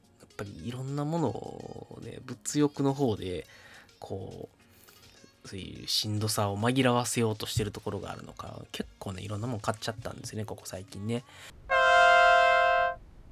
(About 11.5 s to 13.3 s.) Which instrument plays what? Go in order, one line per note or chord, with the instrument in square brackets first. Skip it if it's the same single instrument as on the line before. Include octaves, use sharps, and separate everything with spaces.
[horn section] C5 E5 F5